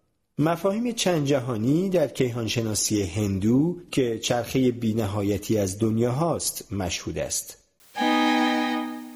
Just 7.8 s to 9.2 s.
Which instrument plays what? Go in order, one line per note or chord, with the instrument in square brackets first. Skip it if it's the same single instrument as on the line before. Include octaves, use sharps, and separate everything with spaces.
[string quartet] B3 D#4 D#5 G5 G#5